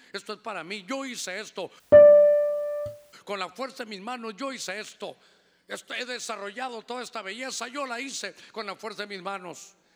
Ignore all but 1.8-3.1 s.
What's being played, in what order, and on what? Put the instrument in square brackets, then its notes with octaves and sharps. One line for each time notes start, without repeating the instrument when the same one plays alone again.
[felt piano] D5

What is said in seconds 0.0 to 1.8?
Esto es para mí. Yo hice esto.